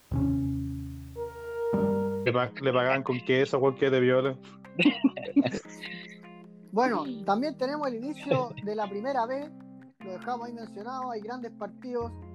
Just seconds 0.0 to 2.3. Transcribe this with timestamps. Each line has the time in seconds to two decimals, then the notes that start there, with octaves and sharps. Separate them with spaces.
0.11 D#2 C3 C#4
1.18 A#4
1.73 G2 G3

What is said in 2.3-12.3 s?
Le, le pagaban con queso, que de viola. Bueno, también tenemos el inicio de la primera vez lo dejamos ahí mencionado, hay grandes partidos,